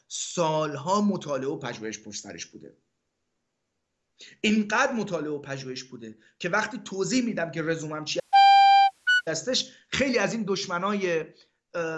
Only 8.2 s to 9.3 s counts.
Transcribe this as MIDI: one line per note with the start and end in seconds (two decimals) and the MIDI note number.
8.33 8.86 79
9.07 9.18 90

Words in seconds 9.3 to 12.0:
هستش خیلی از این دشمنای